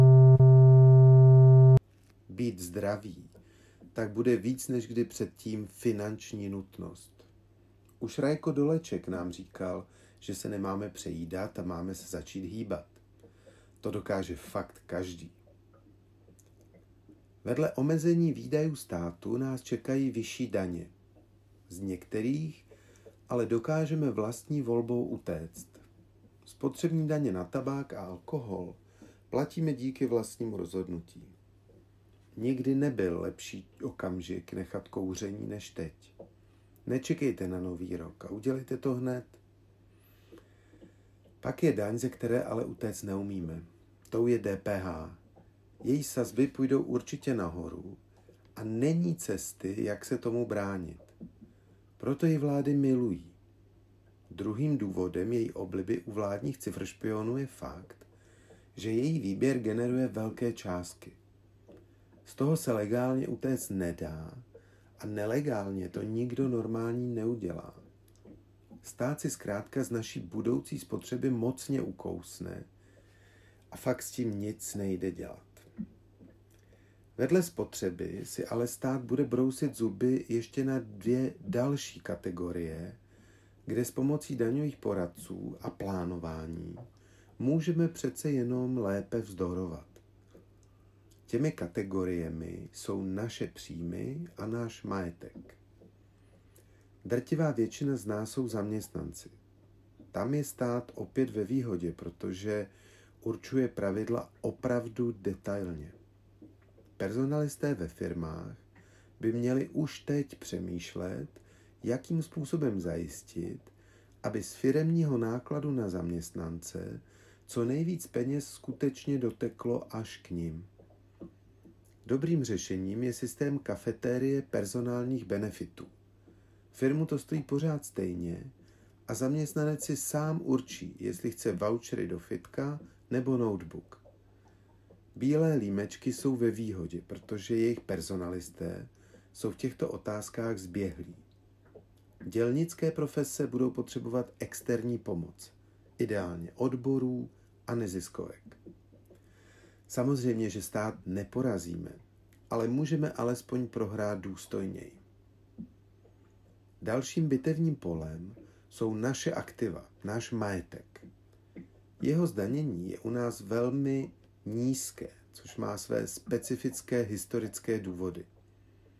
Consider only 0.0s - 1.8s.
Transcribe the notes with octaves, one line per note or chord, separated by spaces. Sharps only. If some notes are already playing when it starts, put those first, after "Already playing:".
Already playing: C3
C3